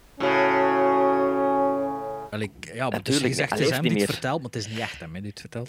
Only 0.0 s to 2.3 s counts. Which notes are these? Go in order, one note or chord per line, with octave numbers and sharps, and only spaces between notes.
A2 C#3 C#4 F#4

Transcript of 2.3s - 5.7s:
Allee, ik- ja, maar het is Natuurlijk, gezegd, hij het is hem niet die het vertelt, maar het is niet echt hem die het vertelt.